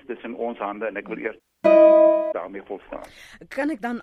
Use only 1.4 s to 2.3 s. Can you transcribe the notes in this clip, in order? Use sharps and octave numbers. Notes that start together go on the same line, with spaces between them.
E4 D#5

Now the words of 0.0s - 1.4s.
dis in ons hande en ek wil eers